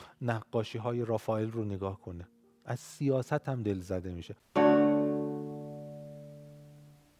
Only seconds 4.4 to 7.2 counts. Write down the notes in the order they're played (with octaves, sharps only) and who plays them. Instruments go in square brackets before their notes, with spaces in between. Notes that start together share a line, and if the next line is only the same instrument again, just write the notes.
[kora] D3 A3 F#4 C#5